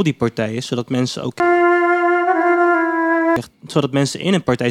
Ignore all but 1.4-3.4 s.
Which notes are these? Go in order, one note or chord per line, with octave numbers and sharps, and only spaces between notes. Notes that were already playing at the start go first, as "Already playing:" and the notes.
Already playing: F4
F#4
E4
F4
F4
E4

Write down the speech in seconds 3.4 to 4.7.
echt, zodat mensen in een partij